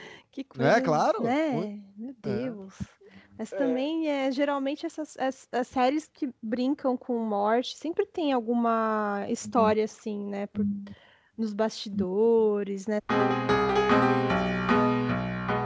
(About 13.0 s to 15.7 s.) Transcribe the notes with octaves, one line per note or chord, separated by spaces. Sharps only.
B2 G#3 C4 G#4
G4
G#4
C2 G#4
G4
G#4
B2 G#3 C4
G4
B1
B2 G#3 B3
B1
B2 G#3 B3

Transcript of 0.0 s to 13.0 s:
Que coisas, É, claro. Né? Meu Deus. Mas É. também, é, geralmente, essas as, as séries que brincam com morte sempre tem alguma história, assim, né? Por- nos bastidores, né?